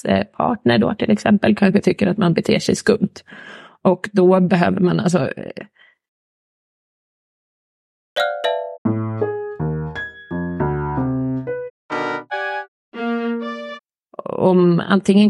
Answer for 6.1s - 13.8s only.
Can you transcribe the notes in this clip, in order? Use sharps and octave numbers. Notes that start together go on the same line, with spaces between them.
C5 D5 F5 F#5 F6 F#6
B4 D5 E5 F5 A5
A2
G#4
D#2
G#6
F2
D2
C3
B4
B2 D3 D#3 D4 A#4 B5
G4 D5 F#5 G#5
A#3
D5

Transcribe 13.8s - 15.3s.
om antingen